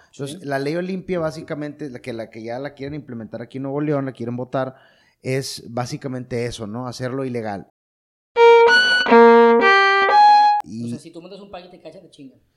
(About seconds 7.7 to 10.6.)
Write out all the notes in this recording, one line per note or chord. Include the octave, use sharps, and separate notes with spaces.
A#4
F#6
A#3
G4
G#5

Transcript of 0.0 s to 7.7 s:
Entonces, Sí. la ley Olimpia básicamente, la que, la que ya la quieren implementar aquí en Nuevo León, la quieren votar, es básicamente eso, ¿no? Hacerlo ilegal.